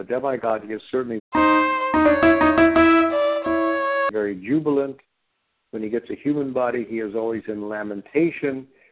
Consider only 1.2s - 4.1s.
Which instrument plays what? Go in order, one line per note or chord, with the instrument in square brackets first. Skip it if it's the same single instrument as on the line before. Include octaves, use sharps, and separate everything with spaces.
[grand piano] D#4 [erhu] C5
[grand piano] D#4
[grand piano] D4 [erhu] C#5
[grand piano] E4
D#4
E4
[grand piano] E4 [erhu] E5
[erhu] D5
[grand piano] E4 [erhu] C#5